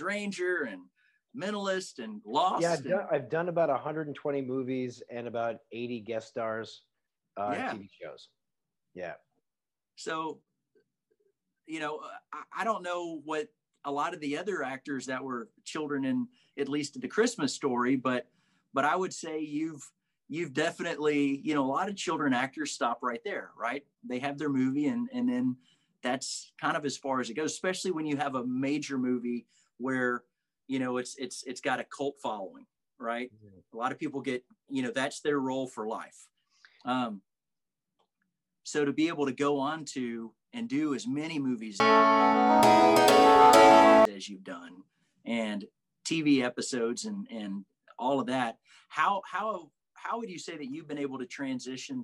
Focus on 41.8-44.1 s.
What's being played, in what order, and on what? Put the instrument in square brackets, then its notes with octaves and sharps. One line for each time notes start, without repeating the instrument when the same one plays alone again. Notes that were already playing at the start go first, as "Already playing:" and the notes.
Already playing: [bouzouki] A3 C#4
[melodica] A4
A4
B3
B3
D#4
[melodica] B3 [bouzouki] E4 G#4
[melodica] B3
[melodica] B3 [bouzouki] D#4
[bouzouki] A3 C#4 [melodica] B3
[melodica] A4
B3
[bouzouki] C#4 E4 [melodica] A4
[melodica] A3
A3